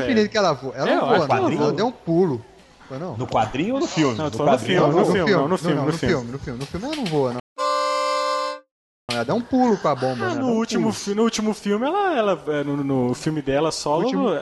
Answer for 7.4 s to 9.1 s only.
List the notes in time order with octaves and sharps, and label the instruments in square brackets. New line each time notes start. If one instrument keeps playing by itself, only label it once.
[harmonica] D4 C5 D5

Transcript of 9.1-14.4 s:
Ela dá um pulo com a bomba. Ah, né? no, último, um no último filme, ela, ela é, no, no filme dela solo, último,